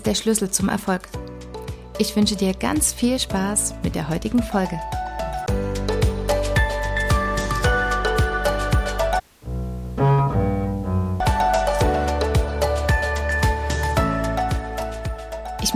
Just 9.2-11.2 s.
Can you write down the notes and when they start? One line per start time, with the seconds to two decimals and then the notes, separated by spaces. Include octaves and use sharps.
9.43 B1
9.97 C#3
10.28 A#1 G2
10.83 F#2